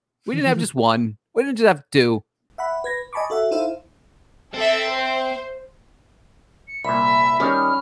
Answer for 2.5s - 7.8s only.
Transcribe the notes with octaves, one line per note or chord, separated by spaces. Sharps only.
E5 F#5 B5
B4 G#6 A#6
D#5 G#5 A5 B5 C#6 D6
F#4 A4 E5 F#5
D#4 E4 A4 C5 E5 F5
C4 A4 E5
C5
C#7
C2 A#2 E5 B5
D#3 G3 C#4 F6